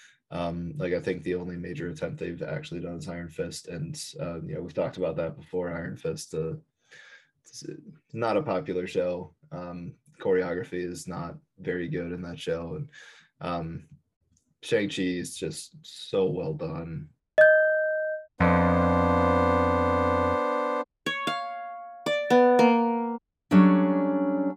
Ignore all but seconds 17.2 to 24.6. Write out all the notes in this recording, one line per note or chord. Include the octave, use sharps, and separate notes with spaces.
D#5 G6
F2 B3 D4 C5
C#5
F5
D5
B3
A#3
F#3 G3 A3 C#4 D4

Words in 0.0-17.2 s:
Um, like I think the only major attempt they've actually done is Iron Fist, and uh, you know we've talked about that before. Iron Fist, uh, it's not a popular show. Um, choreography is not very good in that show, and um, Shang Chi is just so well done.